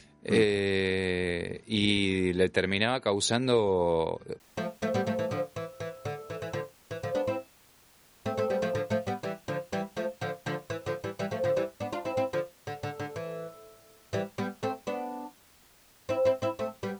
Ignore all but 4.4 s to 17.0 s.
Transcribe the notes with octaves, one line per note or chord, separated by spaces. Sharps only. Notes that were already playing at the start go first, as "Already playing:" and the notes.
F3 A3
F3 A3
G3 B3
F3 A3
E3
D3 F3
E3
E3
D3
E3
E3
D3 F3
E3
D3 F3
B3 D4
C4 E4
A3 C4
A3 C4
G3 B3
F3 A3
D3 F3
F3 A3
G3 B3
E3 G3
D3 F3
E3 G3
F3 A3
D3 F3
D3 F3
E3
D3 F3
E3 G3
E3 G3
F3 A3
D3 F3
E3 G3
B3 D4
D4 F4
C4 E4
C4 E4
D3 F3
D3
D3
D3
E3
E3 G3
G3 B3
A3 C4
B3 D4
C4 E4
C4 E4
C4 E4
A3 C4
G3 B3